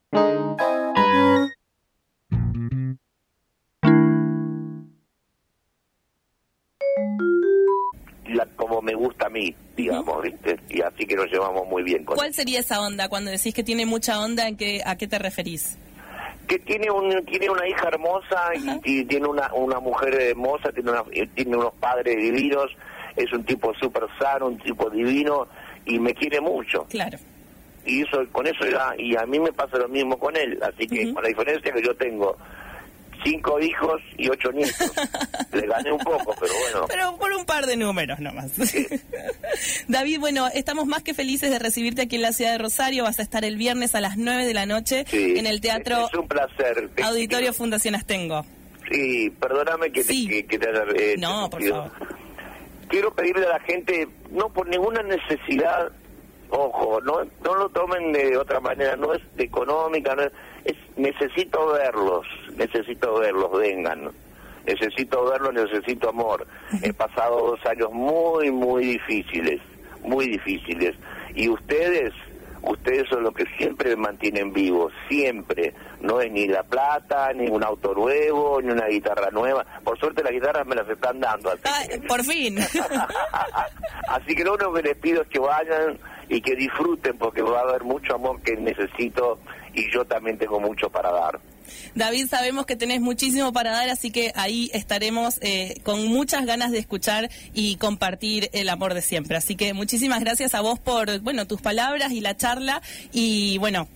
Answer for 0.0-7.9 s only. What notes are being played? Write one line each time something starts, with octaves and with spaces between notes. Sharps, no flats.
D3 G#3 D#4
C4 E4 D#5 G#5
G2 G#3 B4 A#5 G#6
C#4
A#6
F1 A#1 A#2 F3
A#2
C3
D#3 A3 D4 E4
C#5
G#3
F4
G4
B5